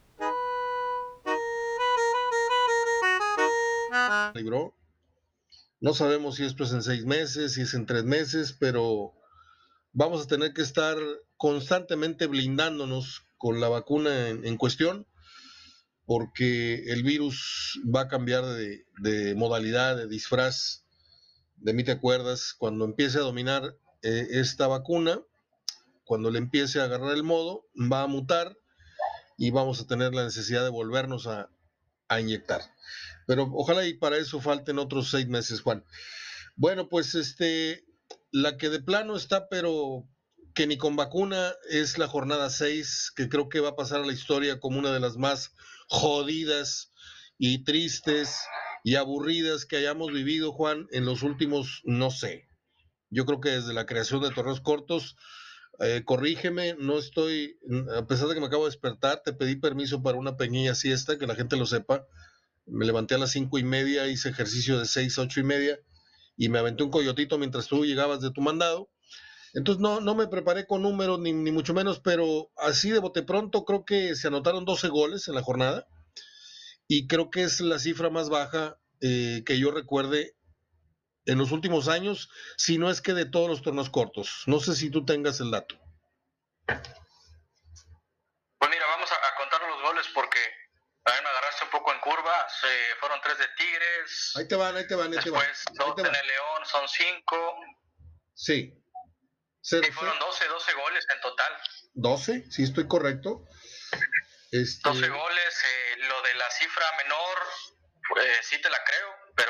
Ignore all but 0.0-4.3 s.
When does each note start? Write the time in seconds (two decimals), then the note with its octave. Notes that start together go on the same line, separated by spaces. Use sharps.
0.20 D#4 G#4 B4
1.26 D#4 F#4 A#4
1.79 B4
1.97 A#4
2.14 B4
2.31 A#4
2.49 B4
2.67 A#4
2.85 A#4
3.02 F#4
3.20 G#4
3.37 D#4 F#4 A#4
3.91 B3
4.09 G#3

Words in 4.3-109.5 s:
libró, no sabemos si esto es en seis meses, si es en tres meses, pero vamos a tener que estar constantemente blindándonos con la vacuna en, cuestión, porque el virus va a cambiar de, de modalidad, de disfraz. De mí te acuerdas, cuando empiece a dominar eh, esta vacuna, cuando le empiece a agarrar el modo, va a mutar y vamos a tener la necesidad de volvernos a, inyectar. Pero ojalá y para eso falten otros seis meses, Juan. Bueno, pues este, la que de plano está, pero que ni con vacuna es la jornada 6, que creo que va a pasar a la historia como una de las más jodidas y tristes y aburridas que hayamos vivido, Juan, en los últimos, no sé, yo creo que desde la creación de torneos cortos, eh, corrígeme, no estoy, a pesar de que me acabo de despertar, te pedí permiso para una pequeña siesta, que la gente lo sepa. Me levanté a las cinco y media, hice ejercicio de seis a ocho y media, y me aventé un coyotito mientras tú llegabas de tu mandado. Entonces no, no me preparé con números ni, ni mucho menos, pero así de bote pronto creo que se anotaron 12 goles en la jornada y creo que es la cifra más baja eh, que yo recuerde en los últimos años, si no es que de todos los torneos cortos. No sé si tú tengas el dato. Pues mira, vamos a, contar los goles porque a mí me agarraste un poco en curva. Se fueron tres de Tigres. Ahí te van, ahí te van, ahí Después te van. dos en el León, son cinco. Sí. y fueron 12, 12 goles en total. 12, sí, estoy correcto. Este... 12 goles, eh, lo de la cifra menor, eh, sí te la creo,